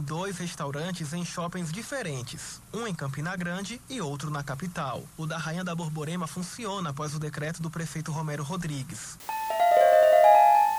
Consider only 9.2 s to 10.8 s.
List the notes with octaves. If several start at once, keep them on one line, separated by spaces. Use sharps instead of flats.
A5
E5
F5
D#5
C5
C#5
D#5
E5
F5
G#5
A5
A5